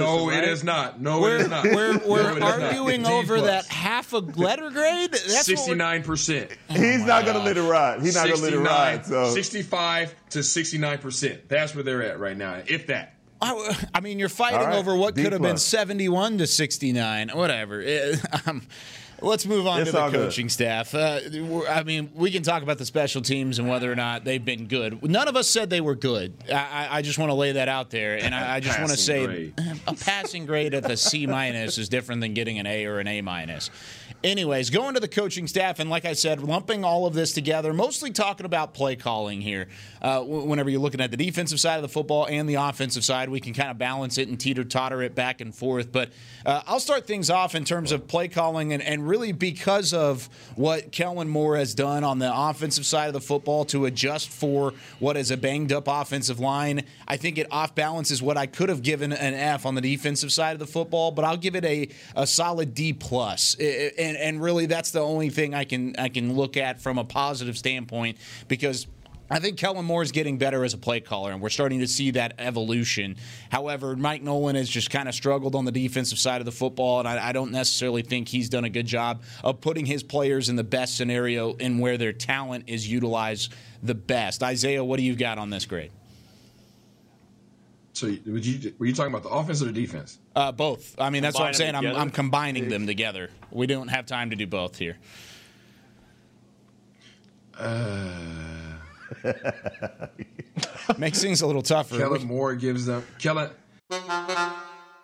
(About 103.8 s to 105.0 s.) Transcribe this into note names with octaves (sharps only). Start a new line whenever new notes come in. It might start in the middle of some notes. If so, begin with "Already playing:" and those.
F#3
F3
F#3
F3